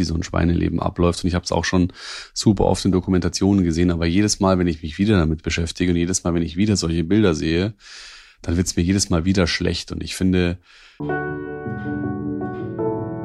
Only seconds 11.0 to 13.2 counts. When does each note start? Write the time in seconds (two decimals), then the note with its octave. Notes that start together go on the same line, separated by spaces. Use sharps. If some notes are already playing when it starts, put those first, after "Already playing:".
Already playing: D2
11.09 D3 F#4
11.28 D2
11.47 D3
11.66 E1
11.85 D2 D3
12.03 E1 F#4
12.22 D2 D3
12.41 B1 F#4
12.60 A2 E3
12.78 B1 E4 A4
12.97 A2 E3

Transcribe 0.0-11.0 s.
wie so ein Schweineleben abläuft und ich habe es auch schon super oft in Dokumentationen gesehen, aber jedes Mal, wenn ich mich wieder damit beschäftige und jedes Mal, wenn ich wieder solche Bilder sehe, dann wird es mir jedes Mal wieder schlecht und ich finde,